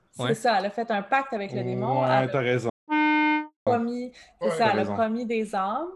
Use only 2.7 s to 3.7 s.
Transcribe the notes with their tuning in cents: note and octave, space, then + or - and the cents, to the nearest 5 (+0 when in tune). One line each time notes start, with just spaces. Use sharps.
D#4 -40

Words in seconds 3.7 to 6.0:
promis, c'est Ouais, ça, t'as elle a promis des âmes.